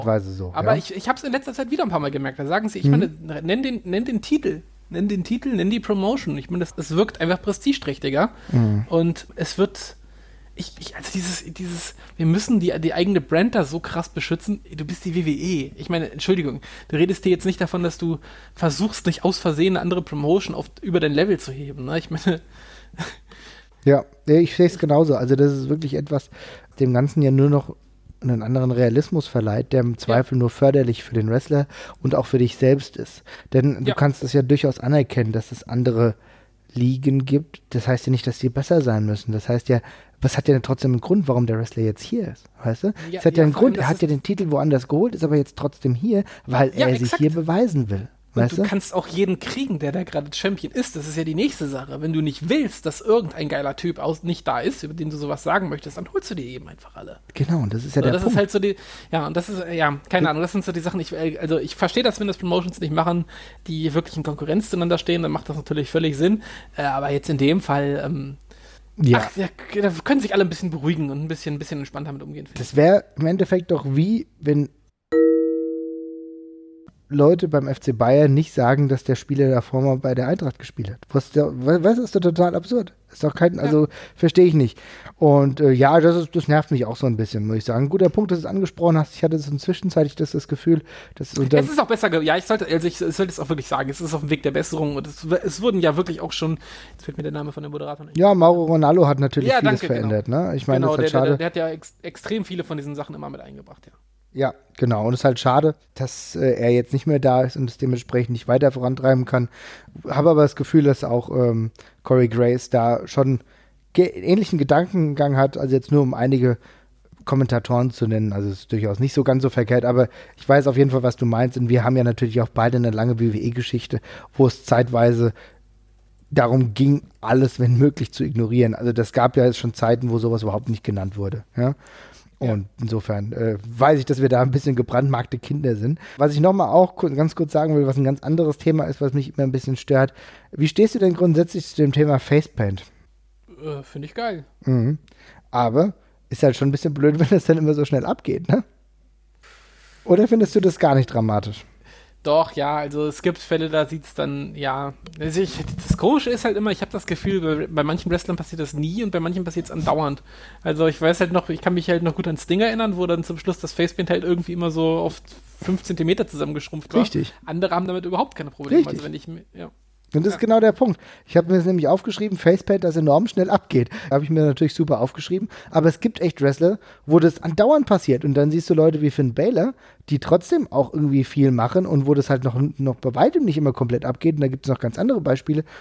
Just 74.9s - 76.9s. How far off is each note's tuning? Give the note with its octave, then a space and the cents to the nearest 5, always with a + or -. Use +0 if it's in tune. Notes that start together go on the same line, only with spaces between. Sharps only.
E4 -15 A#4 +25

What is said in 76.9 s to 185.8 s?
Leute beim FC Bayern nicht sagen, dass der Spieler davor mal bei der Eintracht gespielt hat. Was, was ist doch total absurd. Ist doch kein, also ja. verstehe ich nicht. Und äh, ja, das, ist, das nervt mich auch so ein bisschen, muss ich sagen. Guter Punkt, dass du es angesprochen hast. Ich hatte so zwischenzeitlich das, das Gefühl, dass es ist auch besser, ja, ich sollte, also ich, ich sollte es auch wirklich sagen, es ist auf dem Weg der Besserung und es, es wurden ja wirklich auch schon, jetzt fällt mir der Name von dem Moderator nicht. Ja, Mauro Ronaldo hat natürlich ja, vieles danke, genau. verändert, genau. ne? Ich meine, genau, das ist halt der, schade. Der, der, der hat ja ex extrem viele von diesen Sachen immer mit eingebracht, ja. Ja, genau. Und es ist halt schade, dass äh, er jetzt nicht mehr da ist und es dementsprechend nicht weiter vorantreiben kann. Habe aber das Gefühl, dass auch ähm, Corey Grace da schon ge ähnlichen Gedankengang hat, also jetzt nur um einige Kommentatoren zu nennen. Also es ist durchaus nicht so ganz so verkehrt, aber ich weiß auf jeden Fall, was du meinst. Und wir haben ja natürlich auch beide eine lange WWE-Geschichte, wo es zeitweise darum ging, alles, wenn möglich, zu ignorieren. Also das gab ja jetzt schon Zeiten, wo sowas überhaupt nicht genannt wurde. Ja? Und ja. insofern äh, weiß ich, dass wir da ein bisschen gebrandmarkte Kinder sind. Was ich nochmal auch kurz, ganz kurz sagen will, was ein ganz anderes Thema ist, was mich immer ein bisschen stört. Wie stehst du denn grundsätzlich zu dem Thema Facepaint? Äh, Finde ich geil. Mhm. Aber ist halt schon ein bisschen blöd, wenn das dann immer so schnell abgeht, ne? Oder findest du das gar nicht dramatisch? Doch, ja, also es gibt Fälle, da sieht es dann, ja. Also ich, das Komische ist halt immer, ich habe das Gefühl, bei, bei, manchen Wrestlern passiert das nie und bei manchen passiert es andauernd. Also ich weiß halt noch, ich kann mich halt noch gut an Sting erinnern, wo dann zum Schluss das Facepaint halt irgendwie immer so auf 5 cm zusammengeschrumpft war. Richtig. Andere haben damit überhaupt keine Probleme. Richtig. Also wenn ich, ja. Und das ist genau der Punkt. Ich habe mir das nämlich aufgeschrieben, Facepaint, das enorm schnell abgeht. Habe ich mir natürlich super aufgeschrieben. Aber es gibt echt Wrestler, wo das andauernd passiert. Und dann siehst du Leute wie Finn Baylor, die trotzdem auch irgendwie viel machen und wo das halt noch, noch bei weitem nicht immer komplett abgeht. Und da gibt es noch ganz andere Beispiele,